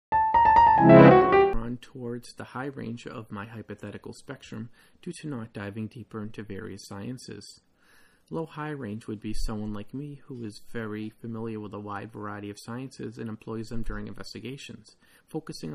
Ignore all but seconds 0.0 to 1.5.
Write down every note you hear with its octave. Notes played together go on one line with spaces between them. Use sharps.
A5
A#5
A5
A#5
A5
C#3 F3 G#3 C4 E4 G#5
E5
B4
F#4
F#4
G4